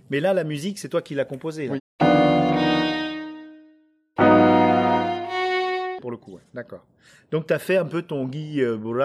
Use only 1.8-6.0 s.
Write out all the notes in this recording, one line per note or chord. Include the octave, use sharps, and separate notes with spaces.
D#2 D3 F3 B3 D4 F4
D#4
G#2 F#3 B3 D#4 F4
F#4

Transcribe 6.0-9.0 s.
pour le coup. ouais. D'accord. Donc, tu as fait un peu ton Guy euh.